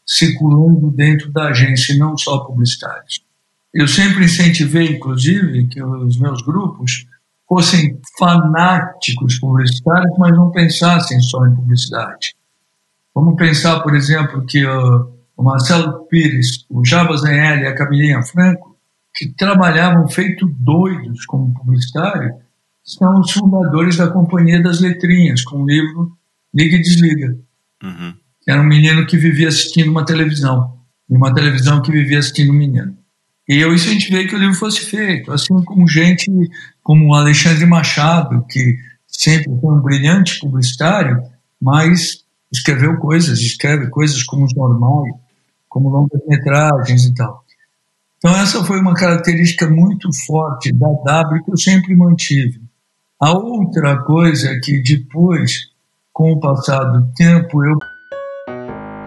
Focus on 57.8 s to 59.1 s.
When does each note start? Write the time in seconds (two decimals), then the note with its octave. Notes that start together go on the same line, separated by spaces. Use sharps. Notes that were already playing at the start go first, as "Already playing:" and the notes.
57.81 F#6
58.12 C#5
58.47 B2
58.68 G#1